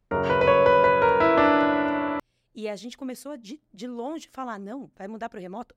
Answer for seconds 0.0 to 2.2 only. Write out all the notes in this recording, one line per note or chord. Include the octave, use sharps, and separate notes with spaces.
F#2 C#3 F#3 A#4
B4
B4
C#5
B4
B4
A#4
E4
D4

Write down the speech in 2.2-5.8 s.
E a gente começou a, de, de longe falar: não, vai mudar para o remoto?